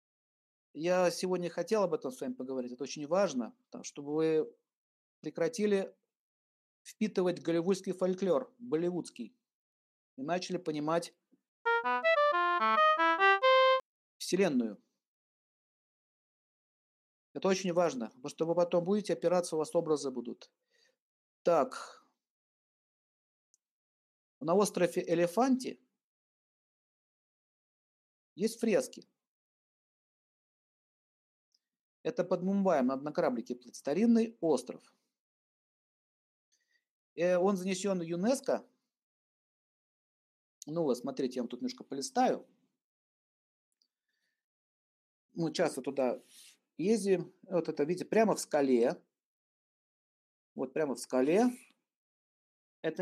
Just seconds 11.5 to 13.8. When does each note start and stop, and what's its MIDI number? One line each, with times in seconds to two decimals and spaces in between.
11.66 11.78 70
11.85 11.97 59
12.04 12.13 76
12.17 12.32 74
12.33 12.60 65
12.60 12.74 57
12.77 12.93 75
12.99 13.13 64
13.19 13.34 67
13.43 13.75 72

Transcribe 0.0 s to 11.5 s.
Я сегодня хотел об этом с вами поговорить. Это очень важно, чтобы вы прекратили впитывать голливудский фольклор, болливудский, и начали понимать